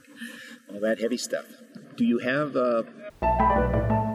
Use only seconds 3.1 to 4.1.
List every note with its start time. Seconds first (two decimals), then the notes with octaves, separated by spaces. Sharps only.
3.22 B1 E5 A5
3.39 A3 G5 B5
3.50 D5
3.56 B1 B4
3.73 A2 D5
3.90 A3 E5 A5